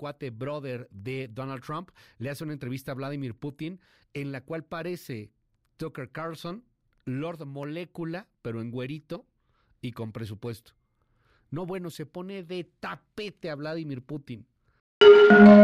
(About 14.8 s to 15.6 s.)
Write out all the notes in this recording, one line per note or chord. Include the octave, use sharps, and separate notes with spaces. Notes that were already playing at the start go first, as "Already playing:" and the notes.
G#4
G#4
G#3
D#5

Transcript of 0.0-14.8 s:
cuate brother de Donald Trump, le hace una entrevista a Vladimir Putin en la cual parece Tucker Carlson, Lord Molécula, pero en güerito y con presupuesto. No, bueno, se pone de tapete a Vladimir Putin